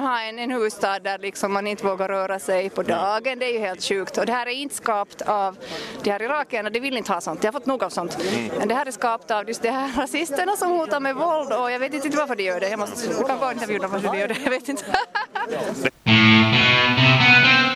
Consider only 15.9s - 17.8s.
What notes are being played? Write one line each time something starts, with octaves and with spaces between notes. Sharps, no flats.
A2
B2
C3
B3
C4